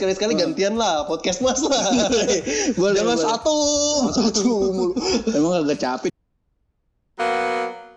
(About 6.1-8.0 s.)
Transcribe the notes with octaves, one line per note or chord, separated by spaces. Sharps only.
F#3 A#3 B3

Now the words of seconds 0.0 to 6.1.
sekali-sekali gantian lah podcast mas lah. Boleh, Jangan boleh. satu. satu mulu. Emang agak capek